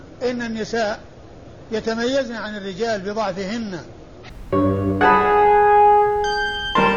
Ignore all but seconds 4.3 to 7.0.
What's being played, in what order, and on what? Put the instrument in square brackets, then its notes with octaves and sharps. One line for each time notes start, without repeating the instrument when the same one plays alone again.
[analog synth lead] G2 [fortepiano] C#5
[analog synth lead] G#4 [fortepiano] F#5 A5 B5
[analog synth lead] G6
[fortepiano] G3 A#4 C6 [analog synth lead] A5